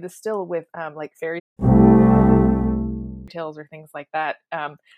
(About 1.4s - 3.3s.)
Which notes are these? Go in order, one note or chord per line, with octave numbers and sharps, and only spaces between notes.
C2 A3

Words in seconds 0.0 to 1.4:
this still with um, like fairy